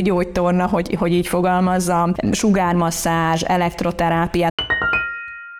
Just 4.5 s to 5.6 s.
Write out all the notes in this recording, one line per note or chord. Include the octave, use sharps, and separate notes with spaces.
F#7
A#6
F6
D#7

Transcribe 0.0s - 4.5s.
gyógytorna, hogy, hogy így fogalmazzam, sugármasszázs, elektroterápia,